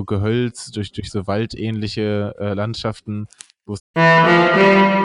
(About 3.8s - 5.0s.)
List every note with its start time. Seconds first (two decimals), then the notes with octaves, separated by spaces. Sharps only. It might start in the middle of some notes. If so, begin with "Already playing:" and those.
3.97 E3
4.26 F3
4.56 G3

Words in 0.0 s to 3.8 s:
Gehölz, durch, durch so waldähnliche äh, Landschaften, wo es